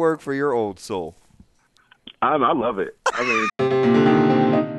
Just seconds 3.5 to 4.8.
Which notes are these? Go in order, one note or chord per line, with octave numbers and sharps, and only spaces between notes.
C3
C3
A#2
D3
D#3
C4
D#4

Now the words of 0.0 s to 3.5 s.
work for your old soul? I, I love it. I mean,